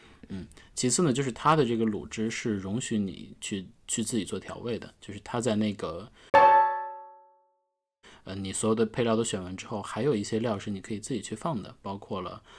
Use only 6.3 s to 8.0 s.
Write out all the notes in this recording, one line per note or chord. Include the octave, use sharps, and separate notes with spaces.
C#5 A5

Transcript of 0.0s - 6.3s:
嗯，其次呢，就是它的这个卤汁是容许你去去自己做调味的，就是它在那个。